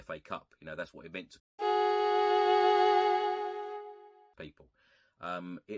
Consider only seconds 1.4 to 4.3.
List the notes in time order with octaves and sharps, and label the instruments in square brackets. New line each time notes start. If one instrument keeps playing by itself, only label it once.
[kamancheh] F#4 G#4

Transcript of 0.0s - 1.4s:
FA Cup. You know that's what it meant to